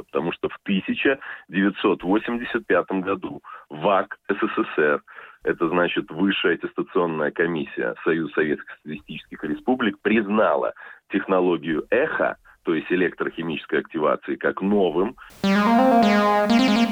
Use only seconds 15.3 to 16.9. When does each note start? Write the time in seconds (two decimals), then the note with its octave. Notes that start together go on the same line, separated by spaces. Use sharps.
15.44 G3
15.55 G#3
15.67 A#3
15.78 C4
15.91 A#3
16.03 G#3
16.50 A#3
16.59 C4
16.68 G#3
16.76 A#3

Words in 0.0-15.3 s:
Потому что в 1985 году ВАК СССР это значит Высшая аттестационная комиссия Союза Советских Социалистических Республик, признала технологию эхо, то есть электрохимической активации, как новым